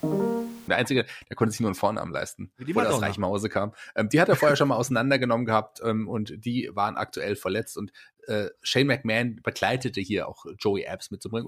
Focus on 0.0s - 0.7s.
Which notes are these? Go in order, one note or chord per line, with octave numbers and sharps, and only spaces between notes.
D#3
G3
A#3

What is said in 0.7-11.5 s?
Der einzige, der konnte sich nur einen Vornamen leisten, die bevor das Madonna. Reichenhause kam. Ähm, die hat er vorher schon mal auseinandergenommen gehabt ähm, und die waren aktuell verletzt und äh, Shane McMahon begleitete hier auch Joey Apps mitzubringen.